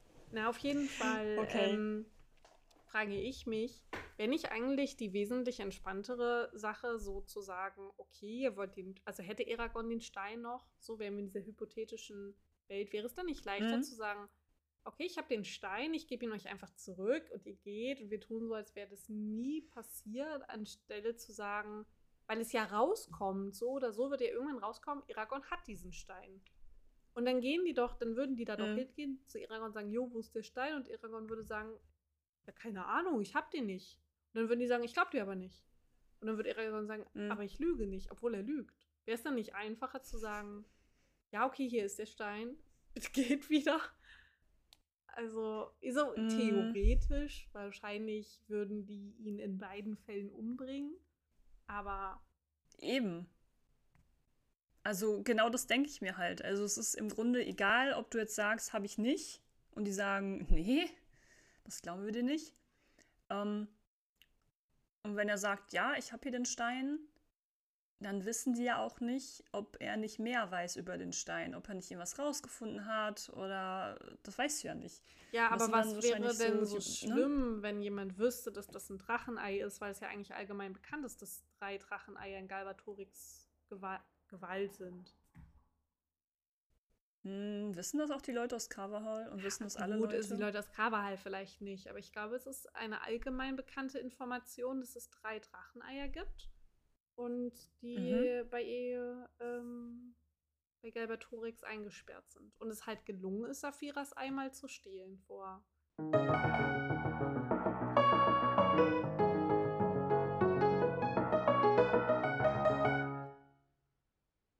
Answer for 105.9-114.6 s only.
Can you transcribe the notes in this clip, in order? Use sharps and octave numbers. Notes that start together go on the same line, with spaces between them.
D#3
C#3 D#5
D#2 F#5
D#2
C#3 F#5
C#3
D#2
D#2
C#3
B2
B1
B1
B2
B2 C#5
B1
B1
B2
F#2 C#5
D#3
B4
G#1
G#1
F#2 G#4
D#3
G#1 G#4
G#1
F#2 G#4
C#3
F#1 G#4
F#1
F#2 F#4
C#3 G#4
F#1
B4
F#1
B2 G#5
B1
B1 D#5
B2 C#5
B2 G#4
B1 B4
B1 B4
B2 D#5
C#3 F#5
C#2 D#5
C#2
C#3 D#5
C#3 F#5